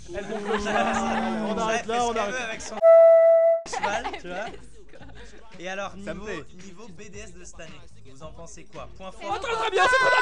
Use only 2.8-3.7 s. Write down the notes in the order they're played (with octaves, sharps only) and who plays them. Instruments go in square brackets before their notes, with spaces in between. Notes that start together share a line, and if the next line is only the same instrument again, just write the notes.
[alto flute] E5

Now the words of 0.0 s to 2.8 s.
elle monte le cheval. On arrête là, on arrête. avec son